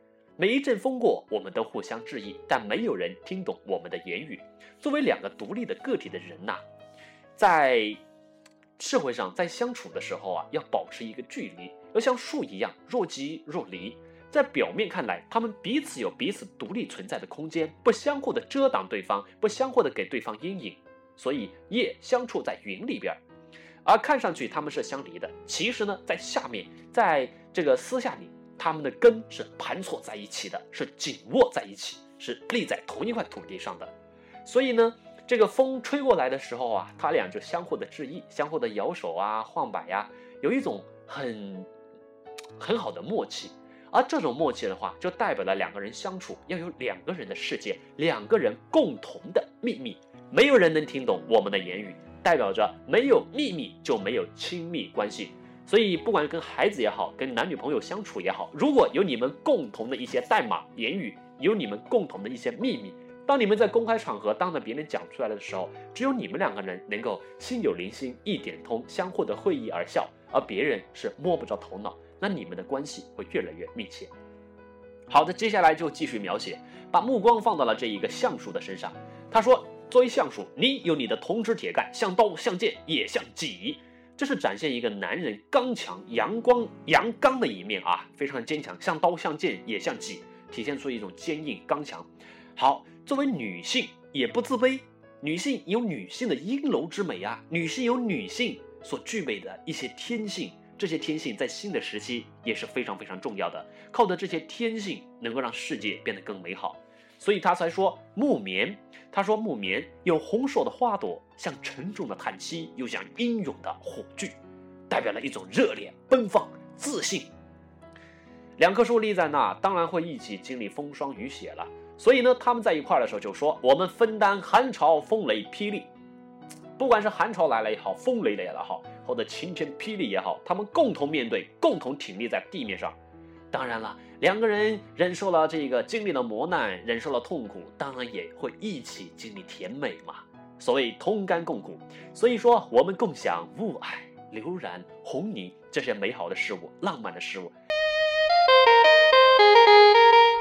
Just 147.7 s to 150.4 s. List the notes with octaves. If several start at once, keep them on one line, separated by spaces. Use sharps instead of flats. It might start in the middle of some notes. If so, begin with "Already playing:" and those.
Already playing: D#5
F5
C5
A#4
D#5
C5
G#4
A#4
G#4
A#4
A#4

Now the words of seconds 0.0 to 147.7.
每一阵风过，我们都互相致意，但没有人听懂我们的言语。作为两个独立的个体的人呐，在社会上在相处的时候啊，要保持一个距离，要像树一样若即若离。在表面看来，他们彼此有彼此独立存在的空间，不相互的遮挡对方，不相互的给对方阴影，所以叶相处在云里边，而看上去他们是相离的，其实呢，在下面，在这个私下里，他们的根是盘错在一起的，是紧握在一起，是立在同一块土地上的。所以呢，这个风吹过来的时候啊，他俩就相互的致意，相互的摇手啊、晃摆呀，有一种很很好的默契。而这种默契的话，就代表了两个人相处要有两个人的世界，两个人共同的秘密，没有人能听懂我们的言语，代表着没有秘密就没有亲密关系。所以，不管跟孩子也好，跟男女朋友相处也好，如果有你们共同的一些代码言语，有你们共同的一些秘密，当你们在公开场合当着别人讲出来的时候，只有你们两个人能够心有灵犀一点通，相互的会意而笑，而别人是摸不着头脑。那你们的关系会越来越密切。好的，接下来就继续描写，把目光放到了这一个橡树的身上。他说：“作为橡树，你有你的铜枝铁干，像刀像剑也像戟。”这是展现一个男人刚强、阳光、阳刚的一面啊，非常坚强，像刀像剑也像戟，体现出一种坚硬刚强。好，作为女性也不自卑，女性有女性的阴柔之美啊，女性有女性所具备的一些天性。这些天性在新的时期也是非常非常重要的，靠的这些天性能够让世界变得更美好，所以他才说木棉。他说木棉有红硕的花朵，像沉重的叹息，又像英勇的火炬，代表了一种热烈、奔放、自信。两棵树立在那，当然会一起经历风霜雨雪了。所以呢，他们在一块的时候就说：“我们分担寒潮、风雷、霹雳。”不管是寒潮来了也好，风雷来了也好，或者晴天霹雳也好，他们共同面对，共同挺立在地面上。当然了，两个人忍受了这个经历了磨难，忍受了痛苦，当然也会一起经历甜美嘛。所谓同甘共苦，所以说我们共享雾霭、流岚、红泥这些美好的事物、浪漫的事物，